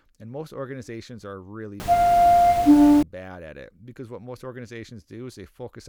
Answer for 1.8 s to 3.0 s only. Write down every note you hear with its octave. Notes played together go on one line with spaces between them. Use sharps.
F5
D4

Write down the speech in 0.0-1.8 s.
And most organizations are really